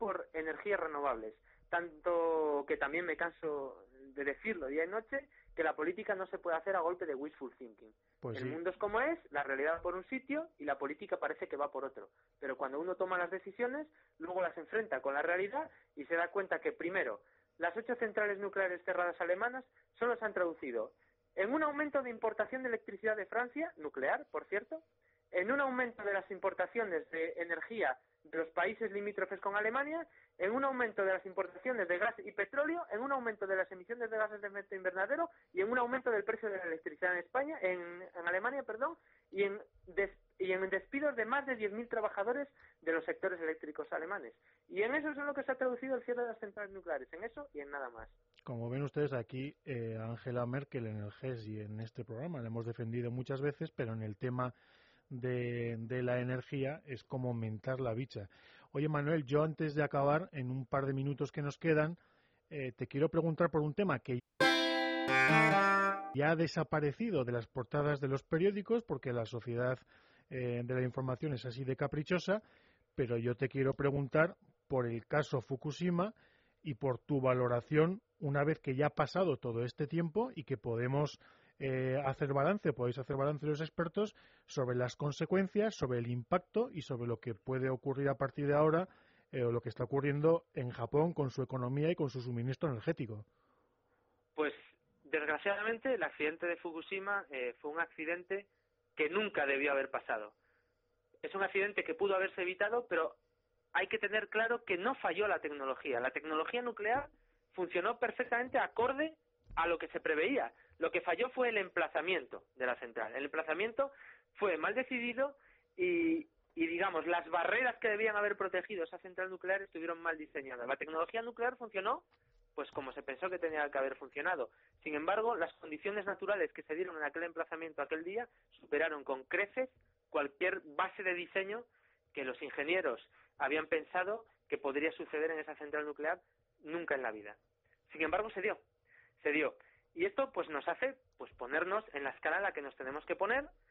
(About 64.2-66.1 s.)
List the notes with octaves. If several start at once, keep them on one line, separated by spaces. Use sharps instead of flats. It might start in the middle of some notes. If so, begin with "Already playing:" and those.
C4 E4 C5
C3
D#3 A3
G3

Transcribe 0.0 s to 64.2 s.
por energías renovables. Tanto que también me canso de decirlo día y noche, que la política no se puede hacer a golpe de wishful thinking. Pues el mundo es como es, la realidad por un sitio y la política parece que va por otro. Pero cuando uno toma las decisiones, luego las enfrenta con la realidad y se da cuenta que, primero, las ocho centrales nucleares cerradas alemanas solo se han traducido en un aumento de importación de electricidad de Francia, nuclear, por cierto, en un aumento de las importaciones de energía de los países limítrofes con Alemania, en un aumento de las importaciones de gas y petróleo, en un aumento de las emisiones de gases de efecto invernadero y en un aumento del precio de la electricidad en España, en, Alemania, perdón, y en, y en despidos de más de 10.000 trabajadores de los sectores eléctricos alemanes. Y en eso es en lo que se ha traducido el cierre de las centrales nucleares, en eso y en nada más. Como ven ustedes aquí, eh, Angela Merkel en el GES y en este programa la hemos defendido muchas veces, pero en el tema de, la energía es como aumentar la bicha. Oye, Manuel, yo antes de acabar, en un par de minutos que nos quedan, eh, te quiero preguntar por un tema que